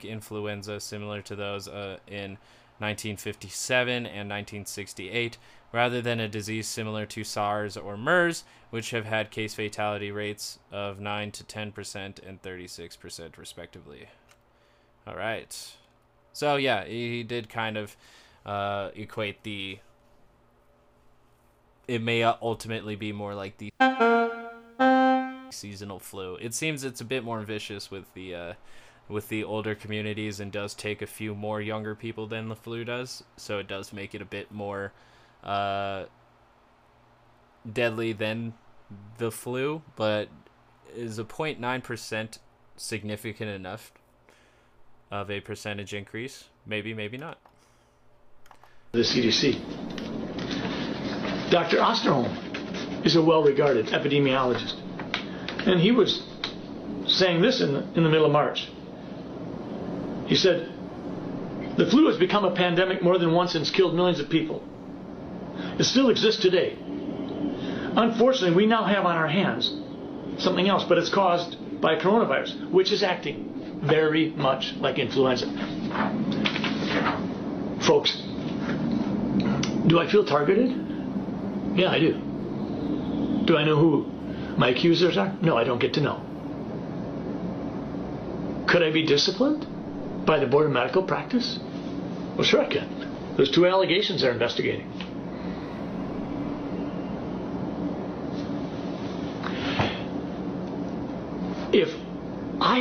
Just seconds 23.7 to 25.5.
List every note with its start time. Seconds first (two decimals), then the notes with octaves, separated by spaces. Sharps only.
23.81 C4
24.00 A#3
24.80 C4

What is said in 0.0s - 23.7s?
influenza similar to those uh, in 1957 and 1968, rather than a disease similar to SARS or MERS, which have had case fatality rates of 9 to 10% and 36% respectively. All right. So, yeah, he did kind of uh, equate the. It may ultimately be more like the